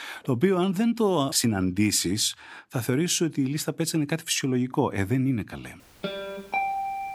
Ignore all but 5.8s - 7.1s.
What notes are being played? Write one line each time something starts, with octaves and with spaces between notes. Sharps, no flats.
G3
G5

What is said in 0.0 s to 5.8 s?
το οποίο αν δεν το συναντήσεις θα θεωρήσεις ότι η λίστα πέτσα είναι κάτι φυσιολογικό. Ε, δεν είναι καλέ.